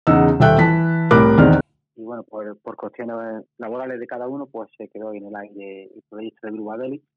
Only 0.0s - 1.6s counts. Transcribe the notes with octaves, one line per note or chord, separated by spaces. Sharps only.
E2 C#3 D#4 F#5 E6
D#1 A4 E5 G5 F#6
E3 A5 B6
C2 A2 A#4 B5 D6 F#6
E2 D#3 C4 G#4 D5 F6